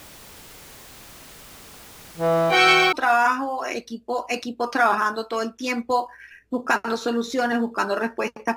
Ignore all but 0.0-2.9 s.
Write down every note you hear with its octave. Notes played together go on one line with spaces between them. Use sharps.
E3
F#4 G5 C#6 E6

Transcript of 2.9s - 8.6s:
trabajo, equipo, equipo trabajando todo el tiempo, buscando soluciones, buscando respuestas